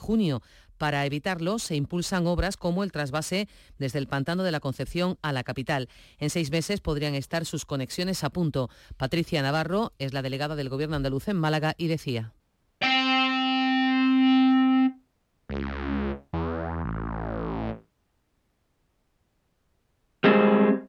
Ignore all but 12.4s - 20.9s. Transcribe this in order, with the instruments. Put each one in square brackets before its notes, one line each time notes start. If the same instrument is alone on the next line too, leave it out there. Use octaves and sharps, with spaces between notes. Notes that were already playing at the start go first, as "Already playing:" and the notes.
[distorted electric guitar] C4 G5
[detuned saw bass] C#2
E2
A1
[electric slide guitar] G3 G#3 C4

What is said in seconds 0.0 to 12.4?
junio. Para evitarlo, se impulsan obras como el trasvase desde el pantano de la Concepción a la capital. En seis meses podrían estar sus conexiones a punto. Patricia Navarro es la delegada del Gobierno andaluz en Málaga y decía.